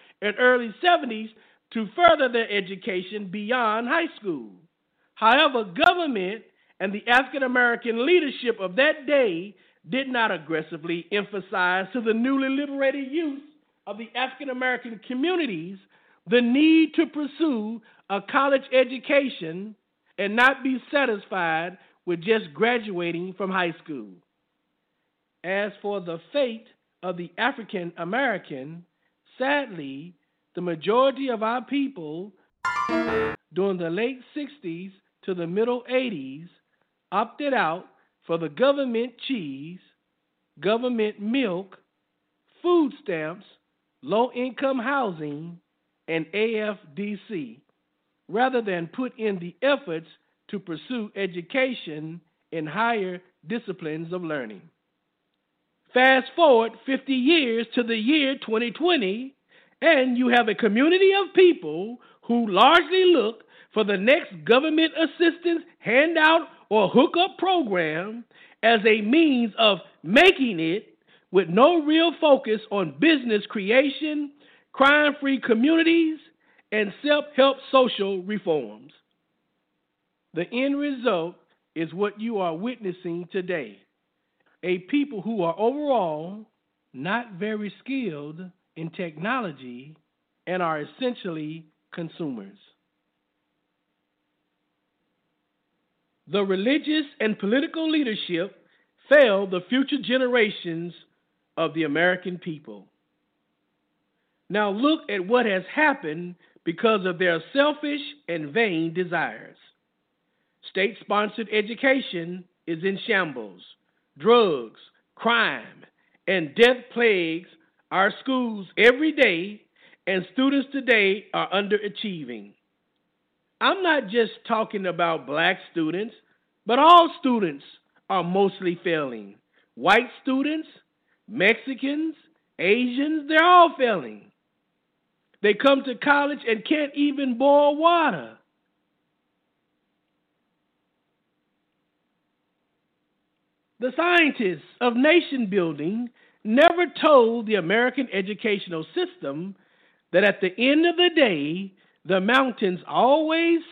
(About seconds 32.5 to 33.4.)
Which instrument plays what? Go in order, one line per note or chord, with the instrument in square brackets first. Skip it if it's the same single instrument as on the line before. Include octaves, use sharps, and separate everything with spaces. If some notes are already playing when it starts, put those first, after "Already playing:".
[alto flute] B5 [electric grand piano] C6 F6 A6
[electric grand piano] D6
[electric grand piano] A#3 E5 [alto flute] E4
[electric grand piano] A#1 D#2 [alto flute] A4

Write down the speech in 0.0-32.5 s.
and early 70s to further their education beyond high school. However, government and the African American leadership of that day did not aggressively emphasize to the newly liberated youth of the African American communities the need to pursue a college education and not be satisfied with just graduating from high school. As for the fate of the African American, sadly, the majority of our people